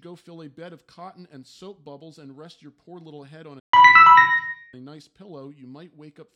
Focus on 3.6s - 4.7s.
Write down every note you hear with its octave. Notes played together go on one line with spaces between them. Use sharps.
B5
B6
E6
B5
A#6